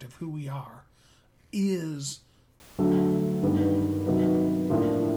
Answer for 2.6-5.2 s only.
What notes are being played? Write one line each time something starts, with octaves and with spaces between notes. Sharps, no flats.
D2 D3 F#3 A3
G2 D#3 G3 B3
C3 D#3 F#3 B3 D#4
A2 F3 A#3 D4 F4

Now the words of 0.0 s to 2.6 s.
of who we are is